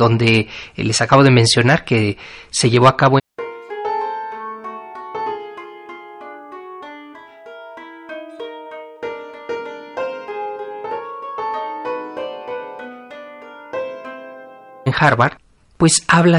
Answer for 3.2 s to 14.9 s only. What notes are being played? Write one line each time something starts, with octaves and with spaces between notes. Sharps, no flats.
F4 A#4
G#4
A4
C5
A3
F#4
F#4
A4
F4 G#4
F4
F4
D4
F#4
D4
E4
A#4
E4
D#4
A#4
D#4
D4 A#4
D4
A#4
D4
C5 F5
G#4
G#4
A4
A#4 C#5
C#5
A4
D#4
F#4 B4
C5 D5
B4 F#5
B3
D4
A#4
E4 C5
C4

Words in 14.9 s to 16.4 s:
en Harvard, pues habla